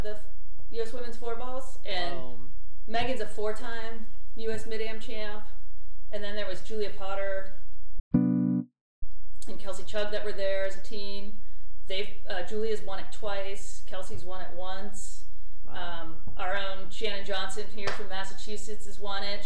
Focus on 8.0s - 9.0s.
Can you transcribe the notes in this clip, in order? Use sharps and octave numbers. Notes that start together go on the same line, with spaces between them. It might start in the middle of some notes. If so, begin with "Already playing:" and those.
C3 F#3 B3 D4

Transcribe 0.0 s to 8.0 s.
the U.S. Women's four balls, and Um, Meghan's a four time U.S. mid am champ. And then there was Julia Potter